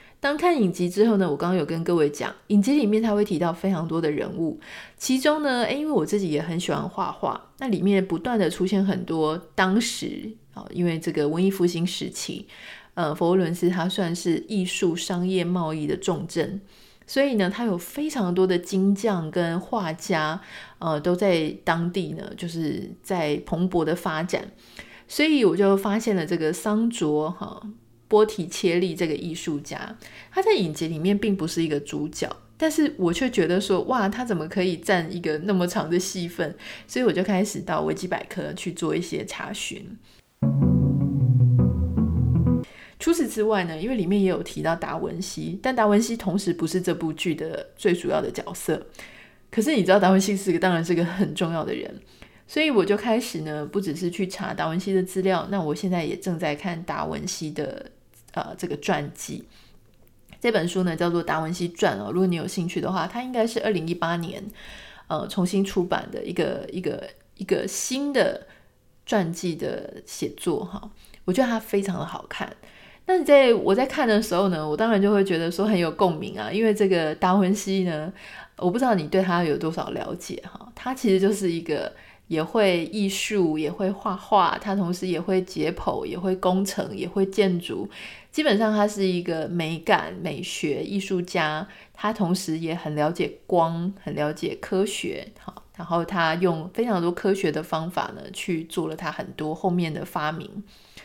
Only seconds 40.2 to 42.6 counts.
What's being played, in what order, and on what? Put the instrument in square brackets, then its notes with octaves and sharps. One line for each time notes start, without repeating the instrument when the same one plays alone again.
[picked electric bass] C#3 A3 C#4
E2 F#3 B3
C#3
C#3
B2
B2
E2 F#3 B3
E2
E2 E3 A3
B2
E2 E3
B3